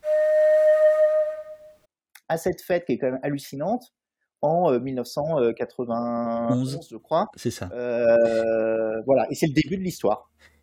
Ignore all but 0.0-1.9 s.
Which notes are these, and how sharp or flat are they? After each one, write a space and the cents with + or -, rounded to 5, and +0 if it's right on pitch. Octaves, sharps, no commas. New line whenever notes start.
D#5 -20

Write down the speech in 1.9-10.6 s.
à cette fête qui est quand même hallucinante en 1991, je crois. C'est ça. voilà, et c'est le début de l'histoire.